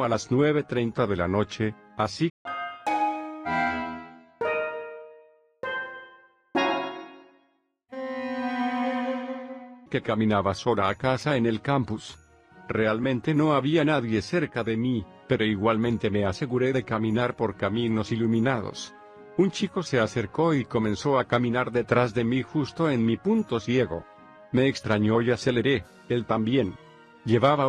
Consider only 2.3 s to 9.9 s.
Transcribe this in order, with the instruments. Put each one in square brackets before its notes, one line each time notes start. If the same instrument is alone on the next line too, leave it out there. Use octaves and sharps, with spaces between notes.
[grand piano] F5 D#6 G6
[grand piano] D#4 [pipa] F#5 G#5
[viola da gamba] E2 E4 [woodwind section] F5 G5 B5
[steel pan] A#4 D#5
C5
C#4 E4 F#4 F5 G#5 A#5
[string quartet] B3 [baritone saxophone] C4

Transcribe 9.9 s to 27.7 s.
que caminaba sola a casa en el campus. Realmente no había nadie cerca de mí, pero igualmente me aseguré de caminar por caminos iluminados. Un chico se acercó y comenzó a caminar detrás de mí justo en mi punto ciego. Me extrañó y aceleré, él también. Llevaba